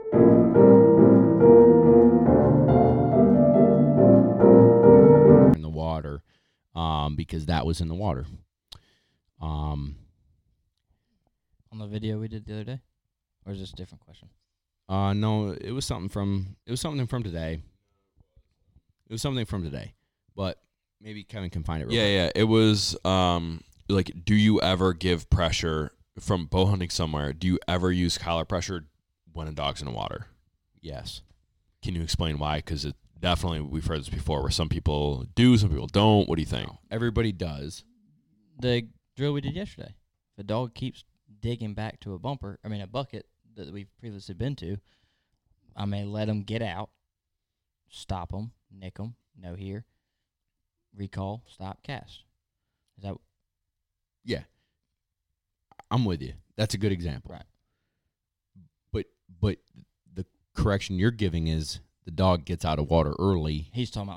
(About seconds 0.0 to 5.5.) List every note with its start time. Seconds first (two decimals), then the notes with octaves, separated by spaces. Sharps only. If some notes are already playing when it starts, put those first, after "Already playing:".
Already playing: A4
0.12 A1 A2 F3 A#3 E4
0.54 A2 E3 G3 C4 A#4
0.97 A2 E3 G3 C4
1.40 E2 E3 A#3 F4 A#4
1.83 E2 E3 A#3 F4
2.25 E1 D2 D3 A3 C5
2.39 C5
2.68 E1 D2 D3 A3 F5
3.12 E2 D3 G3 A#3 E5
3.33 D5
3.54 E2 D3 G3 A#3 E5
3.97 A#1 A2 G3 C4 F4 D5
4.39 A#1 A2 G3 C4 F4 A#4
4.83 F1 E2 D3 G3 A#4
4.93 A4
5.04 A#4
5.15 A#4
5.25 F1 E2 D3 G3 A4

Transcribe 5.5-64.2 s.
in the water, um, because that was in the water. Um, On the video we did the other day, or is this a different question? Uh, no, it was something from it was something from today. It was something from today, but maybe Kevin can find it. Real Yeah, quick. yeah. It was um like do you ever give pressure from bow hunting somewhere? Do you ever use collar pressure when a dog's in the water? Yes. Can you explain why? Because it definitely we've heard this before, where some people do, some people don't. What do you think? Everybody does. The drill we did yesterday. If a dog keeps digging back to a bumper, I mean a bucket that we've previously been to, I may let them get out, stop them, nick them, no here, recall, stop, cast. Is that Yeah. I'm with you. That's a good example. right? But but the correction you're giving is the dog gets out of water early, He's talking about